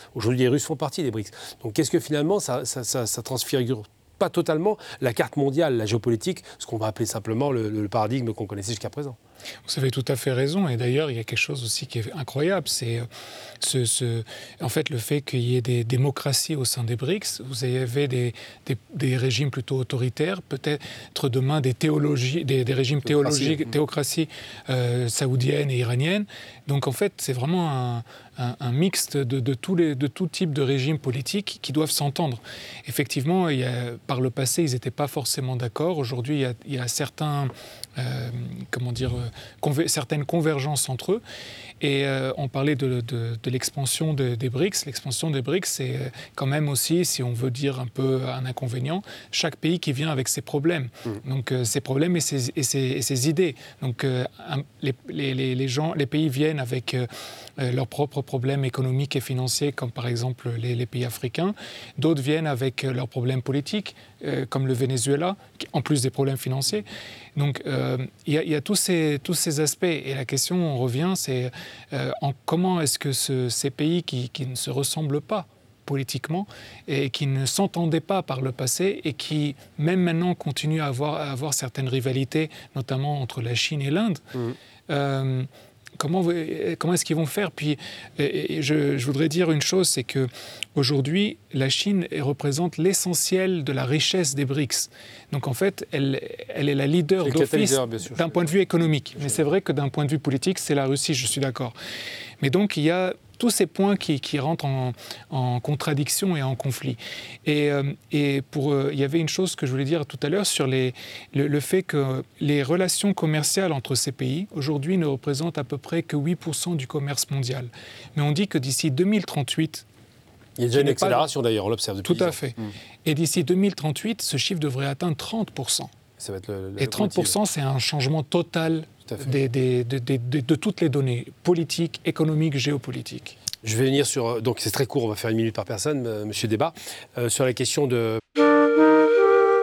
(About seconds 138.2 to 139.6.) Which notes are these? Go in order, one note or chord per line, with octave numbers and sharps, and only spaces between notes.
D4 A#4
D#4
G4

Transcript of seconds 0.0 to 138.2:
Aujourd'hui, les Russes font partie des BRICS. Donc qu'est-ce que finalement ça, ça, ça transfigure pas totalement la carte mondiale, la géopolitique, ce qu'on va appeler simplement le paradigme qu'on connaissait jusqu'à présent? Vous avez tout à fait raison. Et d'ailleurs, il y a quelque chose aussi qui est incroyable. C'est euh, ce, ce, en fait le fait qu'il y ait des démocraties au sein des BRICS. Vous avez des, des, des régimes plutôt autoritaires, peut-être demain des, théologies, des, des régimes théologiques, théocraties euh, saoudiennes et iraniennes. Donc en fait, c'est vraiment un, un, un mixte de, de, tous les, de tout type de régimes politiques qui doivent s'entendre. Effectivement, il y a, par le passé, ils n'étaient pas forcément d'accord. Aujourd'hui, il, il, y a certains, euh, comment dire, certaines convergences entre eux. Et euh, on parlait de, de, de l'expansion de, des BRICS. L'expansion des BRICS, c'est euh, quand même aussi, si on veut dire un peu un inconvénient, chaque pays qui vient avec ses problèmes. Mmh. Donc euh, ses problèmes et ses, et ses, et ses idées. Donc euh, les, les, les, gens, les pays viennent avec euh, leurs propres problèmes économiques et financiers, comme par exemple les, les pays africains. D'autres viennent avec leurs problèmes politiques, euh, comme le Venezuela, en plus des problèmes financiers. Donc euh, il y, y a tous ces, tous ces aspects. Et la question, on revient, c'est euh, comment est-ce que ce, ces pays qui, qui ne se ressemblent pas politiquement et qui ne s'entendaient pas par le passé et qui, même maintenant, continuent à avoir, à avoir certaines rivalités, notamment entre la Chine et l'Inde. Mmh. Euh, comment, comment est-ce qu'ils vont faire? Puis et, et je, je voudrais dire une chose c'est que aujourd'hui la Chine représente l'essentiel de la richesse des BRICS. Donc en fait elle, elle est la leader d'office d'un point de vue économique. Mais c'est vrai que d'un point de vue politique c'est la Russie je suis d'accord. Mais donc il y a tous ces points qui, qui rentrent en, en contradiction et en conflit. Et, euh, et pour, euh, il y avait une chose que je voulais dire tout à l'heure sur les, le, le fait que les relations commerciales entre ces pays aujourd'hui ne représentent à peu près que 8% du commerce mondial. Mais on dit que d'ici 2038, il y a déjà une accélération d'ailleurs, on l'observe depuis Tout à fait. Mmh. Et d'ici 2038, ce chiffre devrait atteindre 30%. Ça va être le, le et 30%, c'est un changement total de, toutes les données politiques, économiques, géopolitiques. Je vais venir sur. Donc, c'est très court, on va faire une minute par personne, euh, monsieur Débat. Euh, sur la question de.